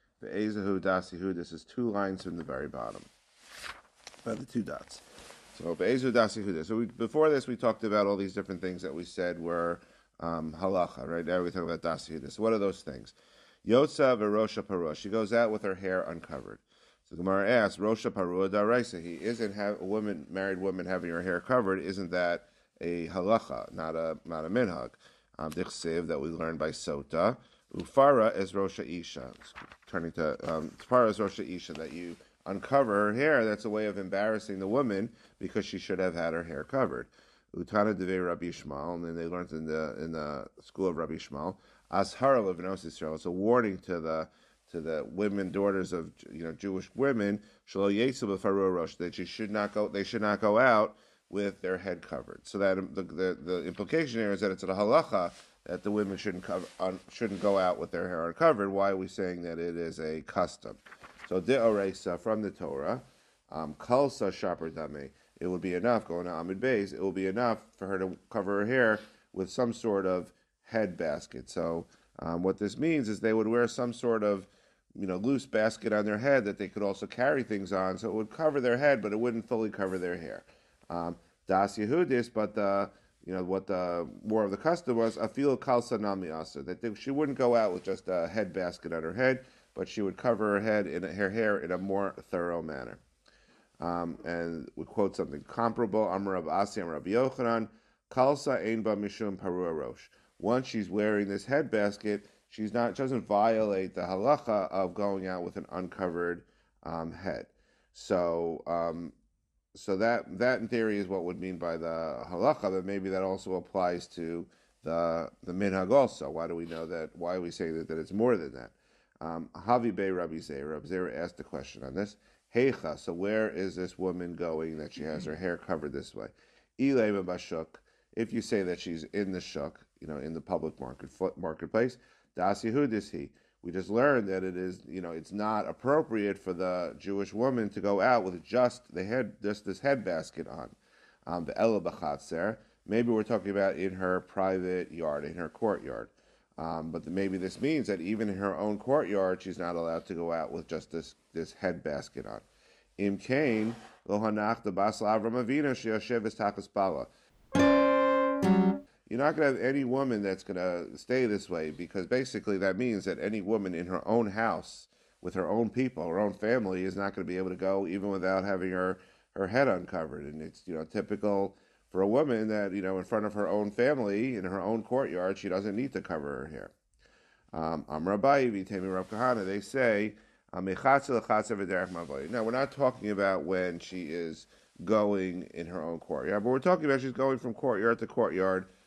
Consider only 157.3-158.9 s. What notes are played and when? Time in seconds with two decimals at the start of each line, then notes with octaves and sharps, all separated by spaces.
157.55 C#4 C5 D5
158.42 F#3 G3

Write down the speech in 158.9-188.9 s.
You're not going to have any woman that's going to stay this way because basically that means that any woman in her own house with her own people, her own family, is not going to be able to go even without having her her head uncovered. And it's you know typical for a woman that you know in front of her own family in her own courtyard, she doesn't need to cover her hair. Um, Vitemi Rav Kahana, they say now, we're not talking about when she is going in her own courtyard, but we're talking about she's going from courtyard to courtyard